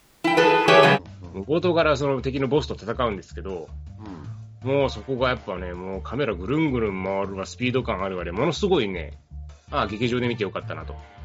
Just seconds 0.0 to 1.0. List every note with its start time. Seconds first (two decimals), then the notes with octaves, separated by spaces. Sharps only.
0.24 E4 G5
0.37 G#4 A4 B4
0.68 G4 G#4 B4 C#5 E5 G5
0.83 C#3 F#3 G3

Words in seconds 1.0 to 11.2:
うん。冒頭からその敵のボスと戦うんですけど、うん。もうそこがやっぱね、もうカメラぐるんぐるん回るわ、スピード感あるわで、ものすごいね、ああ、劇場で見てよかったなと。